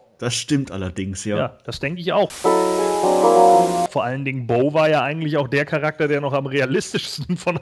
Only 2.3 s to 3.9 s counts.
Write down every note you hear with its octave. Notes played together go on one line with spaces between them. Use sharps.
F#3 E4 A4 D#5
G#4 G#5 A5
F#3 C4 D4
A#3 E4
F#3
F3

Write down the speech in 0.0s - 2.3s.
das stimmt allerdings, ja. Ja, das denke ich auch.